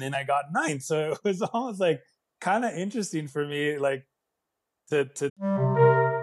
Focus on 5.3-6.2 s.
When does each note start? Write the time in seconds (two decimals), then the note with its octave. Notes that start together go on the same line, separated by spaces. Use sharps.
5.39 G3
5.57 C3
5.75 C3 A#4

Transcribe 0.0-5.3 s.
then I got ninth. So it was almost like kind of interesting for me, like to, to,